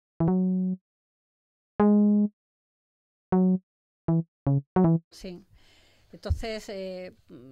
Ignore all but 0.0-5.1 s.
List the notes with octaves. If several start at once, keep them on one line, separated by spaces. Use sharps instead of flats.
E3
F#3
G#3
F#3
E3
C#3
F#3
E3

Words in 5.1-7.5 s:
Sí. Entonces, eh,